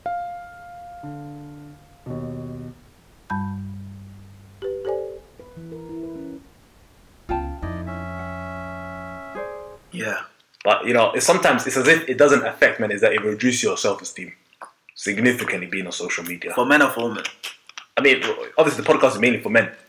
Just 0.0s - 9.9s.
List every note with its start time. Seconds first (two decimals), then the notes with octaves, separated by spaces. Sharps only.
0.06 F5
1.03 D3
2.06 D#2 B2
3.30 G2 G3 A5 B5 G6
4.62 G4 B4
4.85 G4 A4 C5 D5 G#5
5.40 B4
5.57 E3
5.72 A#4
5.89 E4
6.03 B4
6.16 C#4
7.29 C#2 B3 F4 G5 A5
7.62 F2 D#4 E4 D5 D#5
7.86 C#4 E5
8.19 F#5
9.35 G#4 C5 D5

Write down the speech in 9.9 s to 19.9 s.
Yeah. But you know, it's sometimes it's as if it doesn't affect men. Is that it reduces your self esteem significantly being on social media? For men or for women? I mean, obviously the podcast is mainly for men.